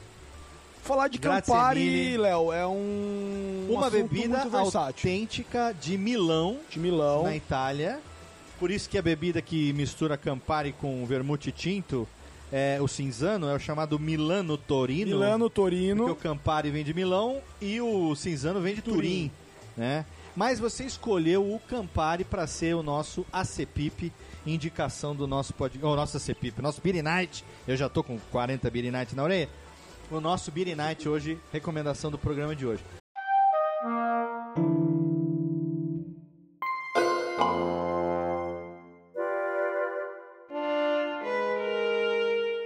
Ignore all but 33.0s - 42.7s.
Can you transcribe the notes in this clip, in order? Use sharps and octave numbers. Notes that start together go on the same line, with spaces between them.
G5
D#5
A#3
D3 E3 F3 D4 E4
C6 C7
D#4 F4 B4 C5 F5
F2 A#3 G#5 B5
F4 G4 B4 D5
D4 F4
G#3 B4
A#4